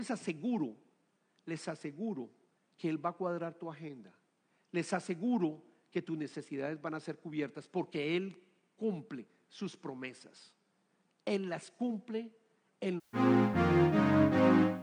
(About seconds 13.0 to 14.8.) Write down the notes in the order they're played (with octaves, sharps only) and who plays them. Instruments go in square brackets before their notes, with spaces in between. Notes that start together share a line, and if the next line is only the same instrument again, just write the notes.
[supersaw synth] A#2 G#3 C4
F2 D#3 A#3 F4
F#2 C#3 G#3 D#4
G#2 F#3 C4 D#4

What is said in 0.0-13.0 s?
les aseguro, les aseguro que Él va a cuadrar tu agenda. Les aseguro que tus necesidades van a ser cubiertas porque Él cumple sus promesas. Él las cumple, Él